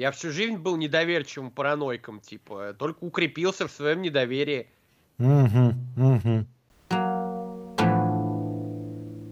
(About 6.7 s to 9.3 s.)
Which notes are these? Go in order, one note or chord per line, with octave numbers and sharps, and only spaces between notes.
F#3 A#3
A2 E3 F3 A3 B3 D4